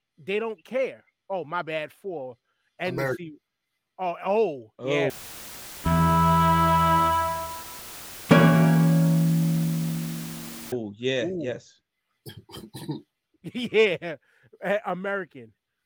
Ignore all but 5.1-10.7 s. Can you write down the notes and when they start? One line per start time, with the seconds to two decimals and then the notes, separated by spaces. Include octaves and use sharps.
5.86 E2 E4
8.31 E3 A#3 C#4 F#4 C#5 D5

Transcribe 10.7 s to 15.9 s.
Oh yeah, Ooh. yes. yeah, American,